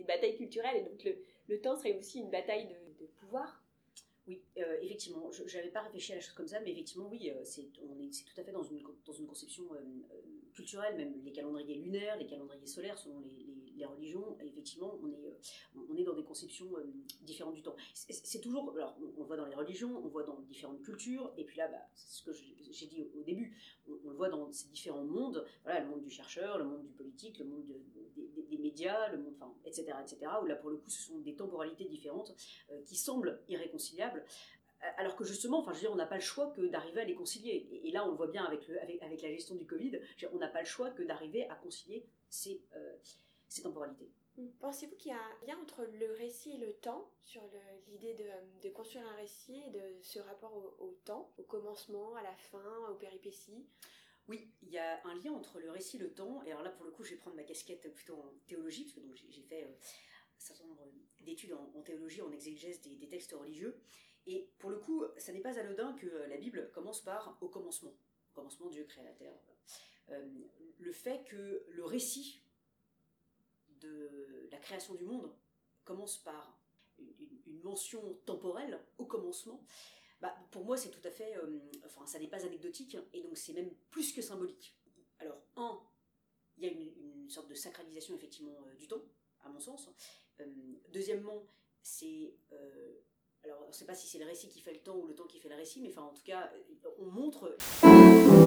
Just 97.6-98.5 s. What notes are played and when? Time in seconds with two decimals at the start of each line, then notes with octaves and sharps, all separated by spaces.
97.83 F#3 A3 C4 E4
98.25 E3 G3 C4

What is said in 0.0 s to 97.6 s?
batailles culturelles. Et donc, le, temps serait aussi une bataille de pouvoir. Oui, euh, effectivement, je n'avais pas réfléchi à la chose comme ça, mais effectivement, oui, euh, c'est tout à fait dans une, dans une conception euh, culturelle, même les calendriers lunaires, les calendriers solaires, selon les, religions, effectivement, on est, on est dans des conceptions différentes du temps. C'est toujours, alors on, voit dans les religions, on voit dans différentes cultures, et puis là, bah, c'est ce que j'ai dit au, début, on, le voit dans ces différents mondes, voilà, le monde du chercheur, le monde du politique, le monde des, médias, le monde, enfin, etc., etc., où là, pour le coup, ce sont des temporalités différentes qui semblent irréconciliables, alors que justement, enfin, je veux dire, on n'a pas le choix que d'arriver à les concilier. Et, là, on le voit bien avec, le, avec, la gestion du Covid, on n'a pas le choix que d'arriver à concilier ces, euh, ces temporalités. Hmm. Pensez-vous qu'il y a un lien entre le récit et le temps, sur l'idée de, de, construire un récit et de ce rapport au, temps, au commencement, à la fin, aux péripéties? Oui, il y a un lien entre le récit et le temps. Et alors là, pour le coup, je vais prendre ma casquette plutôt en théologie, parce que j'ai fait euh, un certain nombre d'études en, théologie, en exégèse des, textes religieux. Et pour le coup, ça n'est pas anodin que la Bible commence par au commencement. Au commencement, Dieu crée la terre. Euh, le fait que le récit de la création du monde commence par une, mention temporelle au commencement, bah, pour moi c'est tout à fait, euh, enfin ça n'est pas anecdotique et donc c'est même plus que symbolique. Alors un, il y a une, sorte de sacralisation effectivement euh, du temps, à mon sens. Euh, deuxièmement, c'est alors, on ne sait pas si c'est le récit qui fait le temps ou le temps qui fait le récit, mais enfin, en tout cas, on montre